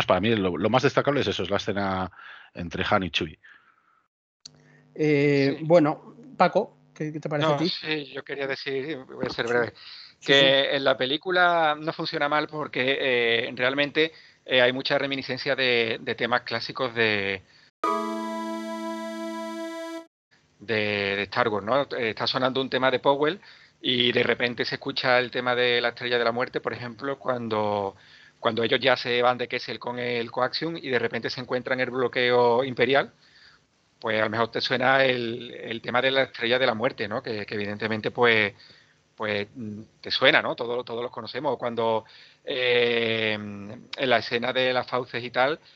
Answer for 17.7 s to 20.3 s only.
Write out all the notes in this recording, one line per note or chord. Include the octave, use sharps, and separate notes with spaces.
A3 E4 G#4 A4 B5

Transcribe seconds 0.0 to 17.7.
Para mí lo, lo, más destacable es eso, es la escena entre Han y Chewie. Eh, sí. Bueno, Paco, ¿qué, ¿qué, te parece no, a ti? Sí, yo quería decir, voy a ser breve, que sí, en la película no funciona mal porque eh, realmente eh, hay mucha reminiscencia de, de temas clásicos de,